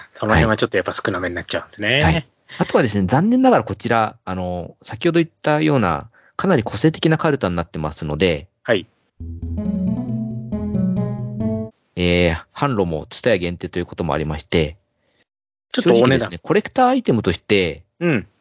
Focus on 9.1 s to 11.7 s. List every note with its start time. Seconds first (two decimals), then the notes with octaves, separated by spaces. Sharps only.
9.20 E2
9.42 E2
9.57 G#3
9.64 E2 F#3
9.75 F#3
9.86 B2 A3
9.97 B3
10.08 B2 A3
10.30 B2
10.52 E2 G#3
10.74 B2 F#3
10.96 B2 G#3
11.18 B2
11.40 G#2 A3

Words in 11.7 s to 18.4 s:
えー、販路もツタヤ限定ということもありまして、ちょっとお値段。ね、コレクターアイテムとしてうん。